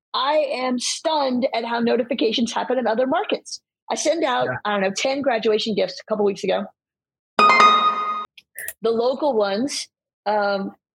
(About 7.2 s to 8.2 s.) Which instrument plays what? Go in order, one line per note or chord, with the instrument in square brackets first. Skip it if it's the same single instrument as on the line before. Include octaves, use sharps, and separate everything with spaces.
[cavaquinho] D#6
C6
D#6